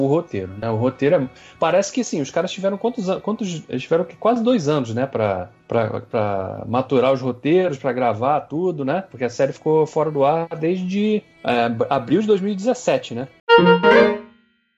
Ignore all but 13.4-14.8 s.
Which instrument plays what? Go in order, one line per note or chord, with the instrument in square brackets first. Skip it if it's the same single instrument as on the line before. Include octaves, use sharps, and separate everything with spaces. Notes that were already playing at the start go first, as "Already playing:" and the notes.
[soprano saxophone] A#4
[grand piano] F3
[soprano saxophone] A#4
[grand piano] G#3 [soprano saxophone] A#4
[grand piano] A#3 [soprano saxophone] C5
[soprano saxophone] D5
[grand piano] G#3